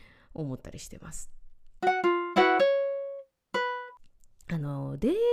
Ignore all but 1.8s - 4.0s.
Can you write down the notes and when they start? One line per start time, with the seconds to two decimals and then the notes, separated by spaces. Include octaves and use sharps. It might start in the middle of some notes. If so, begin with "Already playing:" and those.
1.82 F#4 F#5
2.04 F4
2.36 E4 F#4 B4 F#5
2.59 C#5
3.54 B4